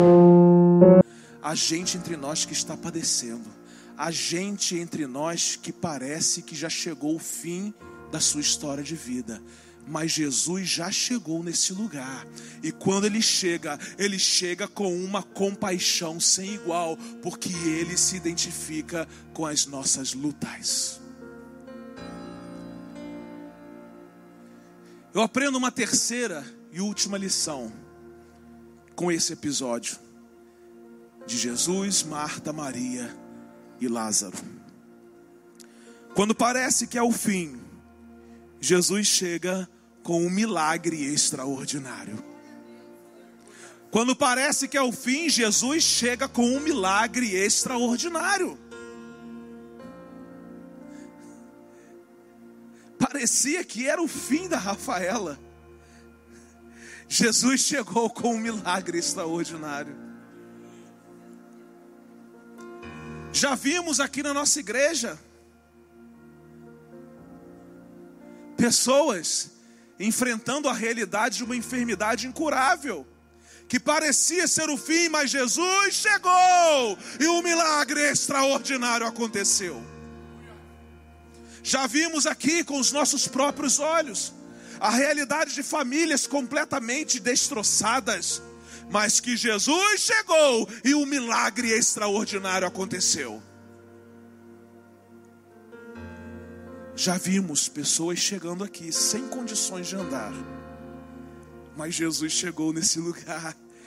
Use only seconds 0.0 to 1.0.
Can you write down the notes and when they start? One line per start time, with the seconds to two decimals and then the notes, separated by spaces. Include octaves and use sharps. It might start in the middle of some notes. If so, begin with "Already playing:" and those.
Already playing: F3
0.81 F#3